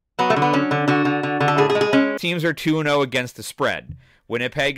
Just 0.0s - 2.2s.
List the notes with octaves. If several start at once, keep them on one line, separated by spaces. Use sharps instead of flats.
F#3 B3
A3
D3
B3
F#3 C#4
D3
D3 F#4
D3
D3
D3
A4
A2 G#4
G#4
G#3
G#4
G#3 C#4